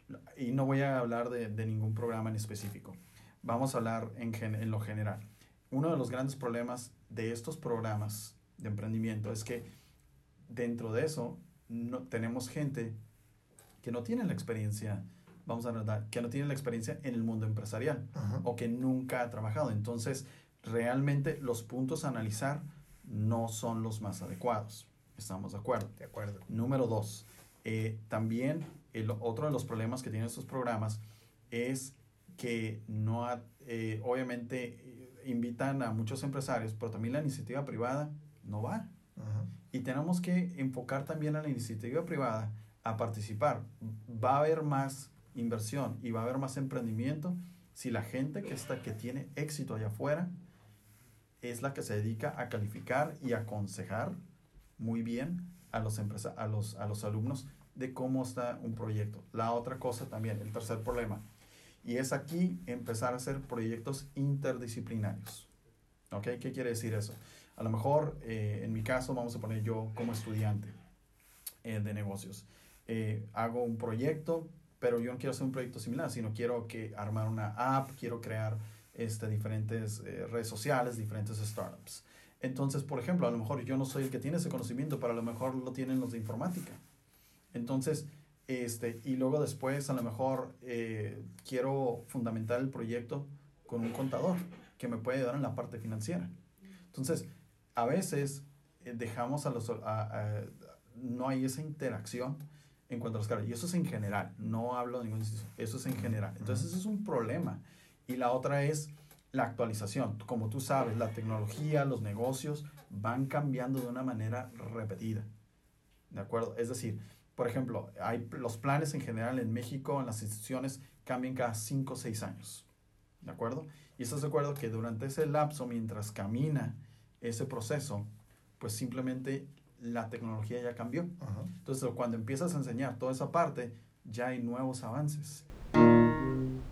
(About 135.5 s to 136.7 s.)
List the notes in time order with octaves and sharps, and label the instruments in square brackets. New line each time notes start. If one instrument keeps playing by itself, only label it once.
[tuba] A#2 [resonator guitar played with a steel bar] D#3
[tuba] C3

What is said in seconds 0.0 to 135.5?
y no voy a hablar de, de ningún programa en específico. Vamos a hablar en, en lo general. Uno de los grandes problemas de estos programas de emprendimiento es que dentro de eso no, tenemos gente que no tiene la experiencia, vamos a verdad, que no tiene la experiencia en el mundo empresarial o que nunca ha trabajado. Entonces, realmente los puntos a analizar no son los más adecuados. ¿Estamos de acuerdo? De acuerdo. Número dos, eh, también el, otro de los problemas que tienen estos programas es que no, eh, obviamente, eh, invitan a muchos empresarios, pero también la iniciativa privada no va. Y tenemos que enfocar también a la iniciativa privada a participar. Va a haber más inversión y va a haber más emprendimiento si la gente que está que tiene éxito allá afuera es la que se dedica a calificar y aconsejar muy bien a los, a los, a los alumnos de cómo está un proyecto. La otra cosa también, el tercer problema, y es aquí empezar a hacer proyectos interdisciplinarios. ¿Ok? ¿Qué quiere decir eso? A lo mejor, eh, en mi caso, vamos a poner yo como estudiante eh, de negocios. Eh, hago un proyecto, pero yo no quiero hacer un proyecto similar, sino quiero que armar una app, quiero crear este, diferentes eh, redes sociales, diferentes startups. Entonces, por ejemplo, a lo mejor yo no soy el que tiene ese conocimiento, pero a lo mejor lo tienen los de informática. Entonces, este, y luego después a lo mejor eh, quiero fundamentar el proyecto con un contador que me puede ayudar en la parte financiera. Entonces, a veces eh, dejamos a los... no hay esa interacción en cuanto a los cargos. Y eso es en general, no hablo de ningún eso es en general. Entonces, eso es un problema y la otra es la actualización. Como tú sabes, la tecnología, los negocios van cambiando de una manera repetida. ¿De acuerdo? Es decir, por ejemplo, hay, los planes en general en México, en las instituciones, cambian cada 5 o 6 años. ¿De acuerdo? Y estás de acuerdo que durante ese lapso, mientras camina ese proceso, pues simplemente la tecnología ya cambió. Entonces, cuando empiezas a enseñar toda esa parte, ya hay nuevos avances.